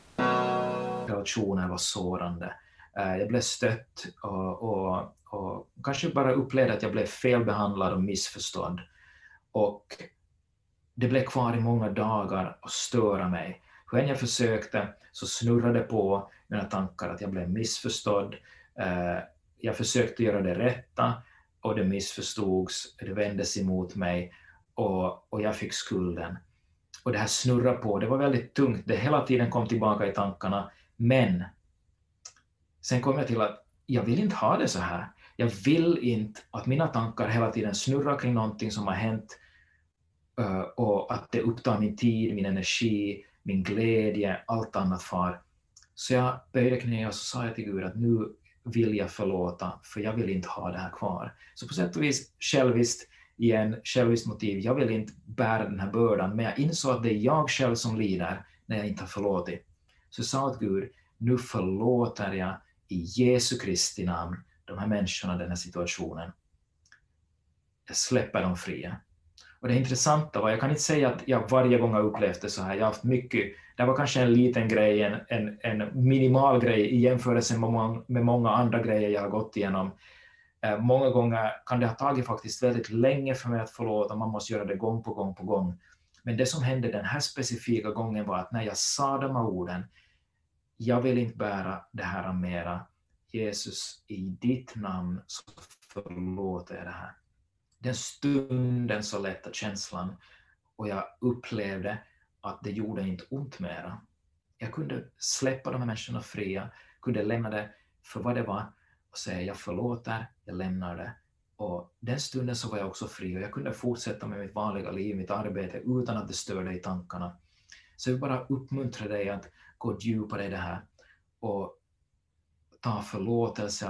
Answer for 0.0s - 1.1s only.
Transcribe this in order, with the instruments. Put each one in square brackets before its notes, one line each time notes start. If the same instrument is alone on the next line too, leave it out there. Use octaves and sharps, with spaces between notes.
[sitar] B2 [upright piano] D#3 F#3 A3